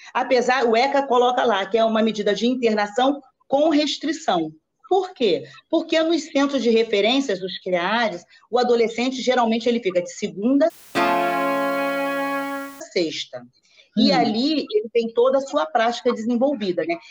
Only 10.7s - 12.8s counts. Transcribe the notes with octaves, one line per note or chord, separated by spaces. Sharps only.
F3 A3 C#4 F4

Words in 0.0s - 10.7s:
Apesar, o ECA coloca lá que é uma medida de internação com restrição. Por quê? Porque nos centros de referências dos criados, o adolescente geralmente ele fica de segunda a